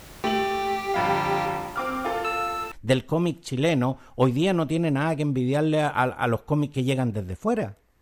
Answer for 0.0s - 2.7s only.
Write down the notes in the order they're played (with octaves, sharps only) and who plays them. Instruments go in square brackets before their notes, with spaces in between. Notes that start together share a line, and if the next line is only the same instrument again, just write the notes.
[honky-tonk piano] A3 F#7 [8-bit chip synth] G4
[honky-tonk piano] G1 F2 F5
C4 D6 F6
F4 A4
[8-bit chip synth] E6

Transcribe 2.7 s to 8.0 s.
del cómic chileno hoy día no tiene nada que envidiarle a, a los cómics que llegan desde fuera.